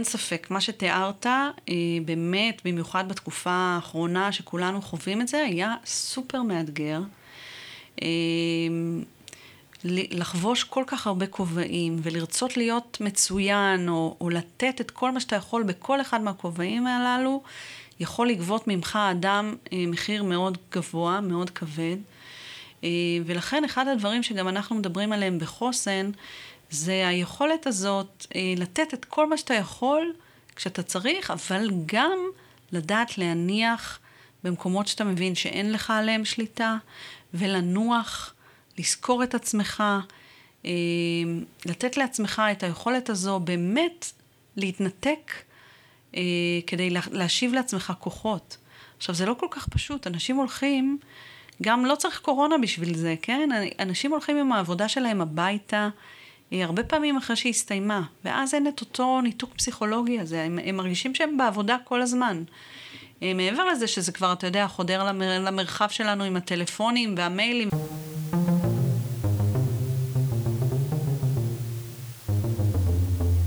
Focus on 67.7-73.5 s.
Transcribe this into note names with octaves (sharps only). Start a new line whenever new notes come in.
D#3
F3
F3
A#2
C3
A#2
G#2
G#2
C3
A#2
C3
C3
A#2
A#2
C3
C3
C#3
D#3
C#3
C3
A#2
G#2
A#2
G#2
F#2
F2
F#2
F2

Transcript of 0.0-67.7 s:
ספק, מה שתיארת, אה, באמת, במיוחד בתקופה האחרונה שכולנו חווים את זה, היה סופר מאתגר. אה, לחבוש כל כך הרבה כובעים ולרצות להיות מצוין או, או לתת את כל מה שאתה יכול בכל אחד מהכובעים הללו, יכול לגבות ממך אדם אה, מחיר מאוד גבוה, מאוד כבד. אה, ולכן אחד הדברים שגם אנחנו מדברים עליהם בחוסן, זה היכולת הזאת אה, לתת את כל מה שאתה יכול כשאתה צריך, אבל גם לדעת להניח במקומות שאתה מבין שאין לך עליהם שליטה, ולנוח לזכור את עצמך, לתת לעצמך את היכולת הזו באמת להתנתק אה, כדי להשיב לעצמך כוחות. עכשיו, זה לא כל כך פשוט, אנשים הולכים, גם לא צריך קורונה בשביל זה, כן? אנשים הולכים עם העבודה שלהם הביתה, אה, הרבה פעמים אחרי שהיא הסתיימה, ואז אין את אותו ניתוק פסיכולוגי הזה, הם, הם מרגישים שהם בעבודה כל הזמן. אה, מעבר לזה שזה כבר, אתה יודע, חודר למר, למרחב שלנו עם הטלפונים והמיילים